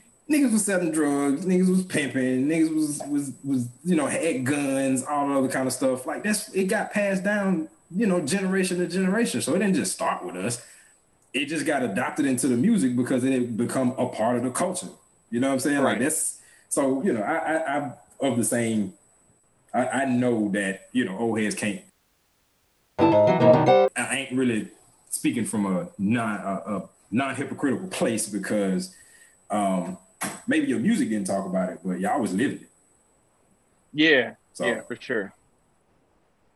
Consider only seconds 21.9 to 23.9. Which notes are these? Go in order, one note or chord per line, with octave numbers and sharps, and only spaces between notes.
G2 D3 E4 A5
G#2
E3 F#3
G#2 B2 E3 A#3
F#2 B2 D#3 D4
G3 C5 F#5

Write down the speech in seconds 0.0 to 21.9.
Niggas was selling drugs, niggas was pimping, niggas was was was you know had guns, all the other kind of stuff. Like that's it got passed down, you know, generation to generation. So it didn't just start with us. It just got adopted into the music because it had become a part of the culture. You know what I'm saying? Like that's so you know I, I I'm of the same I, I know that you know old heads can't.